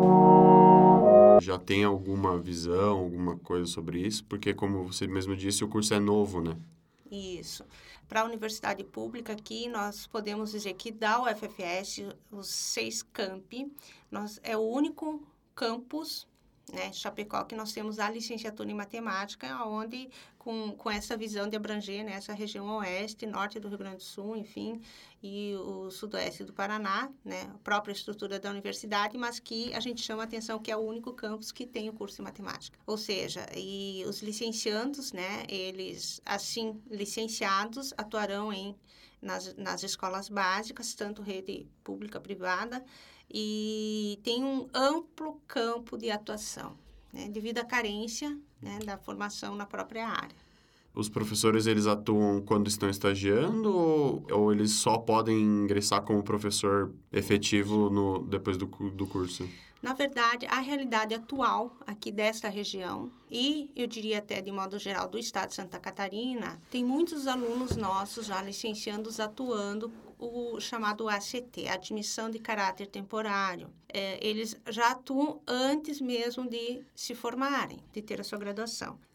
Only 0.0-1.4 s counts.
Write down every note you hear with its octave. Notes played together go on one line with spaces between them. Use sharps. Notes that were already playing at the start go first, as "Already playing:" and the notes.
Already playing: D#3 F#3 A#3
G#2 G#3 F#4 D#5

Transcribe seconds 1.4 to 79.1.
Já tem alguma visão, alguma coisa sobre isso? Porque, como você mesmo disse, o curso é novo, né? Isso. Para a universidade pública aqui, nós podemos dizer que da UFFS, os seis campi, nós, é o único campus né, Chapecó, que nós temos a licenciatura em matemática, onde, com, com essa visão de abranger né, essa região oeste, norte do Rio Grande do Sul, enfim, e o sudoeste do Paraná, né, a própria estrutura da universidade, mas que a gente chama a atenção que é o único campus que tem o curso de matemática. Ou seja, e os licenciandos, né, eles, assim, licenciados, atuarão em nas, nas escolas básicas, tanto rede pública privada, e tem um amplo campo de atuação, né, devido à carência né, da formação na própria área. Os professores, eles atuam quando estão estagiando ou, ou eles só podem ingressar como professor efetivo no, depois do, do curso? Na verdade, a realidade atual aqui desta região e eu diria até de modo geral do estado de Santa Catarina, tem muitos alunos nossos já licenciandos atuando o chamado ACT, Admissão de Caráter Temporário. É, eles já atuam antes mesmo de se formarem, de ter a sua graduação